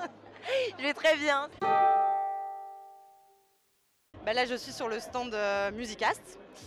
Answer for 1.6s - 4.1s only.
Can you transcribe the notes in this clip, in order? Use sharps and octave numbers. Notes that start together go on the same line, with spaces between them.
G4 A4 D#5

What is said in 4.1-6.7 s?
Bah Là, je suis sur le stand euh, Musicast.